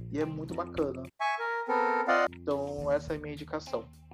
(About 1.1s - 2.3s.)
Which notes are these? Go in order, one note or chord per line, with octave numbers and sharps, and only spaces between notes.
E5 G#5 C#6
A#4
B3 C4 A4 A#4
C4 F4 D5 D#5 F5 F#5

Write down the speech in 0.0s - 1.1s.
E é muito bacana.